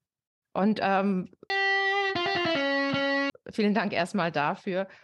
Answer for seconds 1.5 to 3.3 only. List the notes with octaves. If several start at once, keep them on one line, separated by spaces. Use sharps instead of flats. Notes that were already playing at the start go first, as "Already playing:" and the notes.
Already playing: G4
F4
G4
F4
E4
C#4
C#4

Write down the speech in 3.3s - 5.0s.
vielen Dank erstmal dafür.